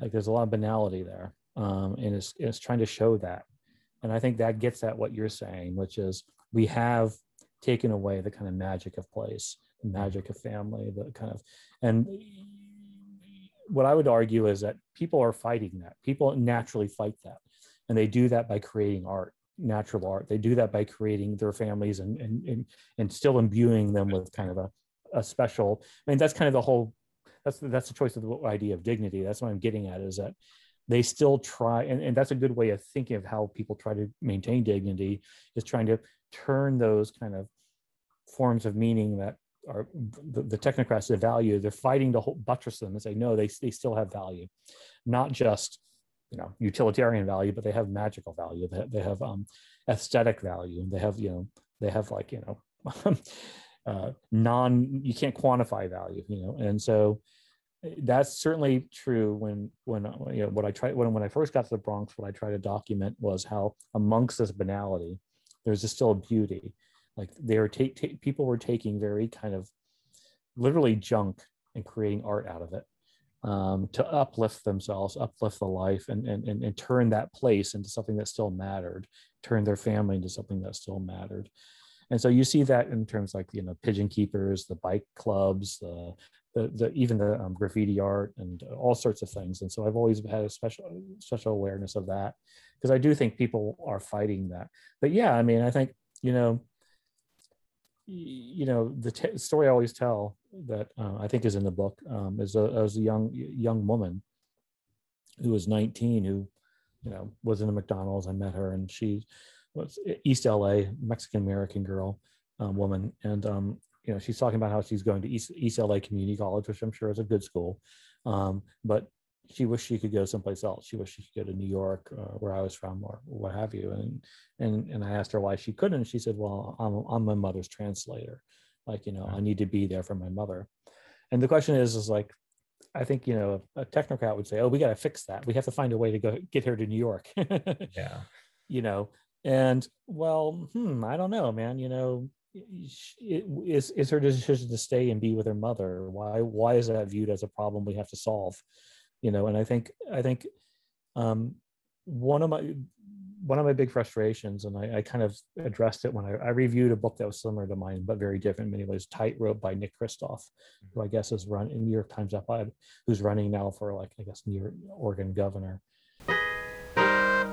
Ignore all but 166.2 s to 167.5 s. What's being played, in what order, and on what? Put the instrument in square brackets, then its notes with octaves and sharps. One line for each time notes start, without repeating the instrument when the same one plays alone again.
[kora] G#4 B4 D#5
[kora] G3 D#4 A#4 [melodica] C5